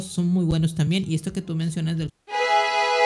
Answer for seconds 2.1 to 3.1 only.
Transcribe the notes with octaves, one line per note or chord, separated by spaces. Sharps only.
G#4 B4 E5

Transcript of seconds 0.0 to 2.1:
son muy buenos también, y esto que tú mencionas del